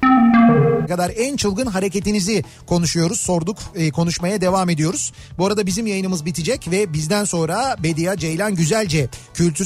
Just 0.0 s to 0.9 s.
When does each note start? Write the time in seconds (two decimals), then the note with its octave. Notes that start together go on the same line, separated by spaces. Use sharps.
0.03 C4
0.17 A#3
0.34 A#3
0.49 D#3
0.57 C#3
0.64 D#3